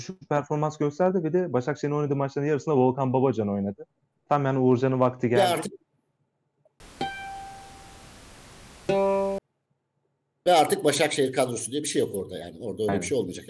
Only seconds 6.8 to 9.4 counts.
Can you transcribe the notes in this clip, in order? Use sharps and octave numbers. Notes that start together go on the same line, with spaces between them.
G5
G3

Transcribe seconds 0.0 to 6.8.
düşük performans gösterdi bir de Başakşehir'in oynadığı maçların yarısında Volkan Babacan oynadı. Tam yani Uğurcan'ın vakti geldi. Ve artık,